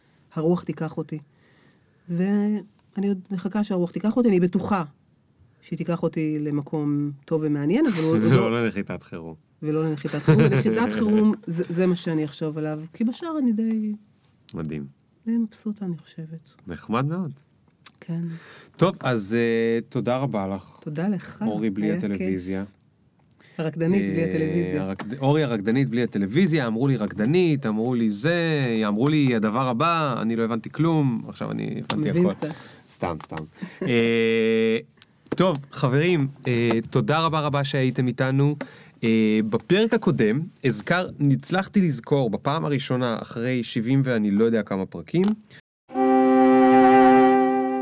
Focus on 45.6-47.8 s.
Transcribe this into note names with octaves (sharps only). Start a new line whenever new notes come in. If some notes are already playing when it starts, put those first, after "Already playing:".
C4 G4